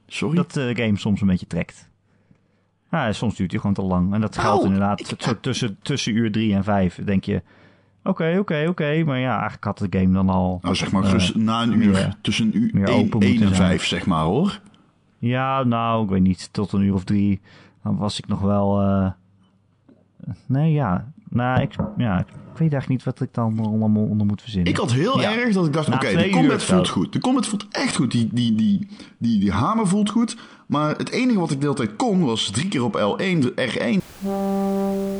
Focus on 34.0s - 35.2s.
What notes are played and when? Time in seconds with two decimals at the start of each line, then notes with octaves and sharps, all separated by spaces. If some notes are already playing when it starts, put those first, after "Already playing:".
34.22 G3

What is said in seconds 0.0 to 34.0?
Sorry. dat de game soms een beetje trekt. Soms duurt hij gewoon te lang. En dat geldt Nou, inderdaad ik- zo tussen, tussen uur drie en vijf. Denk je, oké, oké, oké. Maar ja, eigenlijk had de game dan al... Nou, zeg maar eh, na een uur. meer- tussen een uur meer 1 open moeten en zijn. 5, zeg maar, hoor. Ja, nou, ik weet niet. Tot een uur of drie. Dan was ik nog wel... eh, nee, ja. Nou, ik, ja, ik weet eigenlijk niet wat ik dan allemaal onder moet verzinnen. Ik had heel Ja. erg dat ik dacht, oké, de combat voelt goed. De combat voelt echt goed. Die, die, die, die, die hamer voelt goed. Maar het enige wat ik de hele tijd kon, was drie keer op L1, R1